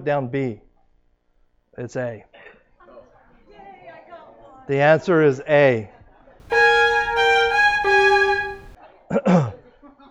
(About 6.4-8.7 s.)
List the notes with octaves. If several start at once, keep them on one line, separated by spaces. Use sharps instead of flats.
A#4 G#5
G5
G#5
G4 G#5